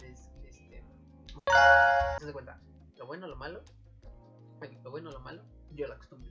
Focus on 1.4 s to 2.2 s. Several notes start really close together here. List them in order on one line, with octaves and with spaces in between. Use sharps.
C#5 A#5 F#6 F5 G#5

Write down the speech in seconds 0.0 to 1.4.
de, este. No